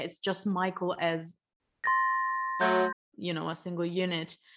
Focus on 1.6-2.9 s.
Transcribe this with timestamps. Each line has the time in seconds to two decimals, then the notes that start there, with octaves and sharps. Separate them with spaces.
1.84 C6 A6 A#6
2.61 F#3 A3 G6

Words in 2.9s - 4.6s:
you know, a single unit